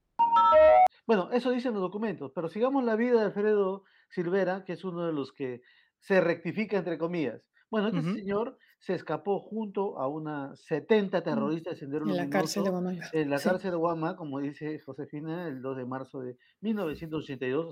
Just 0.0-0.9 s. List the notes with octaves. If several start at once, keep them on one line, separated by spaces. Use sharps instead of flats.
A#5
E6
D#5
F#5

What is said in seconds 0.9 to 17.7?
Bueno, eso dicen los documentos, pero sigamos la vida de Alfredo Silvera, que es uno de los que se rectifica entre comillas. Bueno, este señor se escapó junto a una 70 mm, terroristas de Sendero En la cárcel de Guamá. En la cárcel de Guamá, como dice Josefina, el 2 de marzo de 1982, o